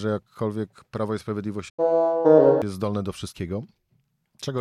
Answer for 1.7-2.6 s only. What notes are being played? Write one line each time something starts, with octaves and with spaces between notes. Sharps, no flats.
E3
D#3
C#3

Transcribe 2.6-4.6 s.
jest zdolne do wszystkiego, czego